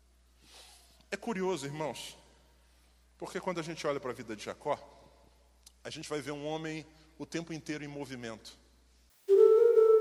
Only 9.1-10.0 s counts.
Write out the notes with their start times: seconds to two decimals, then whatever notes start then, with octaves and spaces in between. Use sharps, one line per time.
9.29 G4
9.37 A4
9.56 A#4
9.75 A4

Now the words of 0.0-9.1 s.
É curioso, irmãos, porque quando a gente olha para a vida de Jacó, a gente vai ver um homem o tempo inteiro em movimento